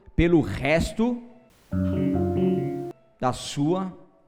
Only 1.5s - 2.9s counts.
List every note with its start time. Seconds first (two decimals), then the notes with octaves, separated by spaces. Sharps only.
1.71 F#2 D4
1.93 C#3 F#3 D#4
2.14 F#2 F4
2.36 C#3 F#3
2.58 C#3